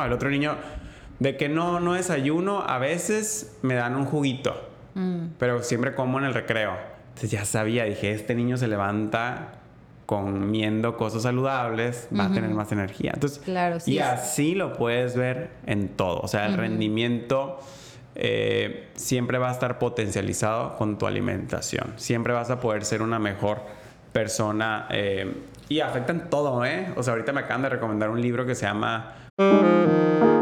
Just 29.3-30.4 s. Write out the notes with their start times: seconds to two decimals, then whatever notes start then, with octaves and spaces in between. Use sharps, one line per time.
29.39 G3
29.51 G#3 D#4
29.63 F3
29.85 D#3 F3
30.21 A#3 F4 G#4